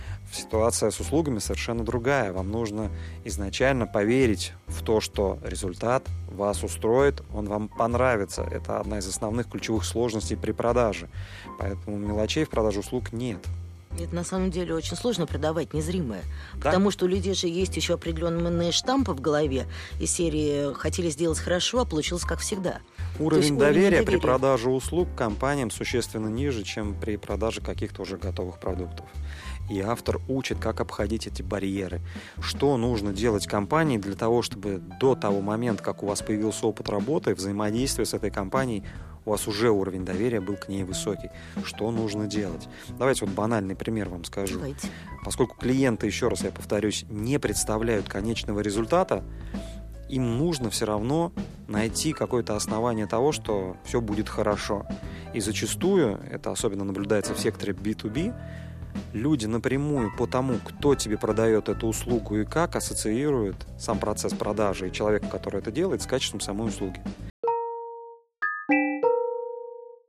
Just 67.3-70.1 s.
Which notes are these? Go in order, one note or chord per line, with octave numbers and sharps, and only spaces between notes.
A#4 A#5
D#6 G#6 A6
D4 C5 G5 B6 D7 E7
A#4 B4 A#5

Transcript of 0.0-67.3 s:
ситуация с услугами совершенно другая. Вам нужно изначально поверить в то, что результат вас устроит, он вам понравится. Это одна из основных ключевых сложностей при продаже. Поэтому мелочей в продаже услуг нет. Это на самом деле очень сложно продавать незримое. Да? Потому что у людей же есть еще определенные штампы в голове из серии «хотели сделать хорошо, а получилось как всегда». Уровень доверия, доверия при продаже услуг компаниям существенно ниже, чем при продаже каких-то уже готовых продуктов и автор учит, как обходить эти барьеры. Что нужно делать компании для того, чтобы до того момента, как у вас появился опыт работы, взаимодействия с этой компанией, у вас уже уровень доверия был к ней высокий. Что нужно делать? Давайте вот банальный пример вам скажу. Давайте. Поскольку клиенты, еще раз я повторюсь, не представляют конечного результата, им нужно все равно найти какое-то основание того, что все будет хорошо. И зачастую, это особенно наблюдается в секторе B2B, люди напрямую по тому, кто тебе продает эту услугу и как, ассоциируют сам процесс продажи и человека, который это делает, с качеством самой услуги.